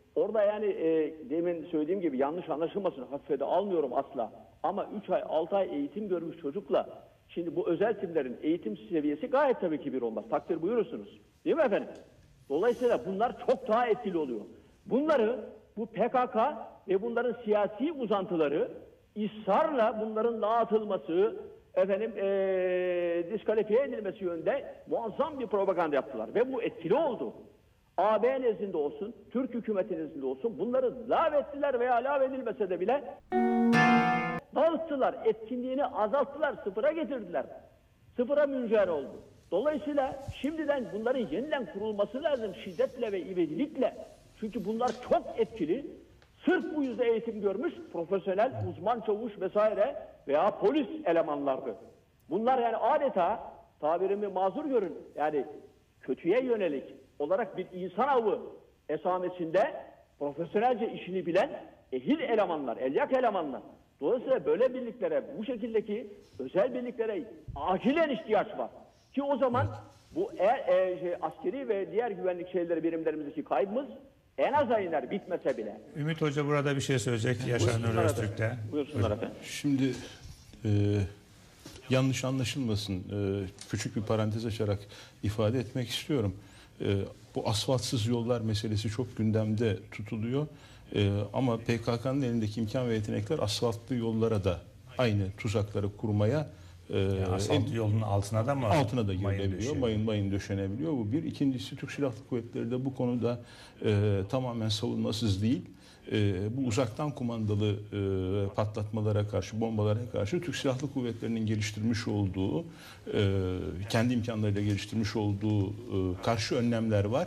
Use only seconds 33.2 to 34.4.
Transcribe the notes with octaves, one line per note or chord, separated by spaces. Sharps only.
A#3 F#4
E3 F3 F4 F#5